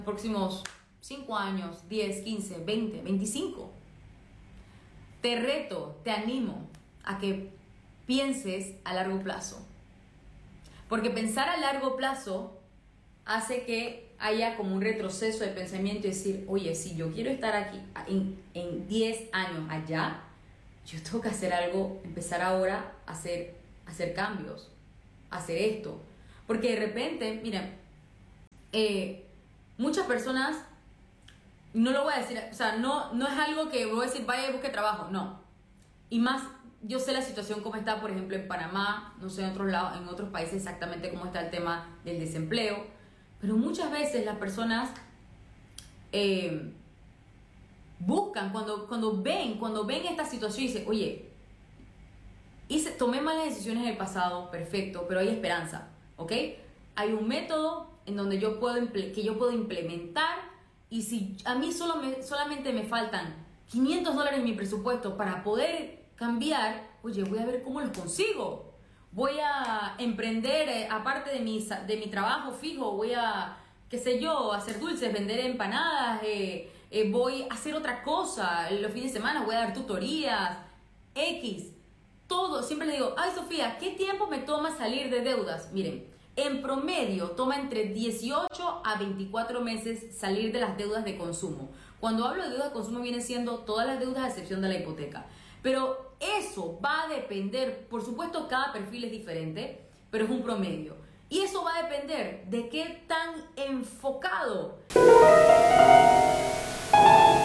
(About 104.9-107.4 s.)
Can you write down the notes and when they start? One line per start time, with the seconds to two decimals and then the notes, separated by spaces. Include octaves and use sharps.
104.96 B4
105.08 A#4
105.22 D#5
105.28 E5
105.49 F5
105.70 F#5
105.79 F5
105.88 F#5
106.93 G#5
107.06 A5
107.18 G#5